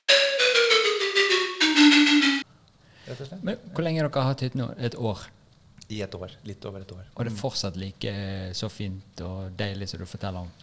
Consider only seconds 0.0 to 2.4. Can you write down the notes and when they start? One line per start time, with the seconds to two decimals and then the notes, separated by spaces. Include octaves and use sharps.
0.09 C#5
0.39 B4
0.55 A#4
0.70 A4
0.84 G#4
1.00 G4
1.15 G4
1.29 F#4
1.61 D#4
1.75 D4
1.91 D4
2.06 D4
2.21 C#4